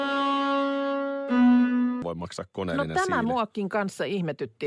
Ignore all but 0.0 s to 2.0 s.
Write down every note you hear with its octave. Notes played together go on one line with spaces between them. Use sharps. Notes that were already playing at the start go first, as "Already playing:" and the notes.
Already playing: C#4
B3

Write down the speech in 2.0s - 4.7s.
voi maksaa no koneellinen tämä siili. muakin kanssa ihmetytti,